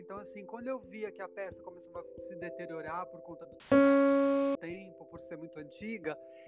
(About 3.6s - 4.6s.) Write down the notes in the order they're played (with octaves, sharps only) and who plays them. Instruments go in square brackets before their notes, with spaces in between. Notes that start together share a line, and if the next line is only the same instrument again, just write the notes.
[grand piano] C#4